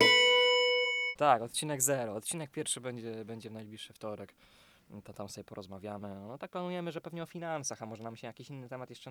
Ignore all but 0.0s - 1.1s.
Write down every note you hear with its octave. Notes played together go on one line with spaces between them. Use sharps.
B4 C#7 F#7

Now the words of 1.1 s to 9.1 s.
Tak, odcinek zero. Odcinek pierwszy będzie, będzie w najbliższy wtorek. To tam sobie porozmawiamy. No tak planujemy, że pewnie o finansach, a może nam się jakiś inny temat jeszcze